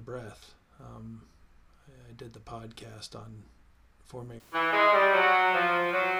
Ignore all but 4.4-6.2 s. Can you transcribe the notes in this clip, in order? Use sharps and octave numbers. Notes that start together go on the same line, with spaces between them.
E3
G#3
G3
F#3
F3
F#3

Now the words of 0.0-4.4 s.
breath. Um, I did the podcast on forming